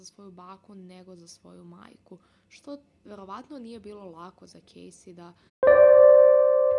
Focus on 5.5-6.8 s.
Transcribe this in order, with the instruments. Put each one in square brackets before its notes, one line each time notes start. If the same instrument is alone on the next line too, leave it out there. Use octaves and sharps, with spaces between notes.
[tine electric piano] C5 D5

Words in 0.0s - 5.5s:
svoju baku nego za svoju majku. Što verovatno nije bilo lako za Casey da